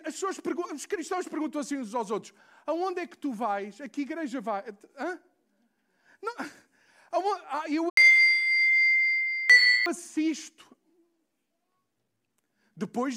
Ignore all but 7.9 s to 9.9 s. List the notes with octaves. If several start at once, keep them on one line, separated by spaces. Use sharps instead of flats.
C7
B6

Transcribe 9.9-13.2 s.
assisto. Depois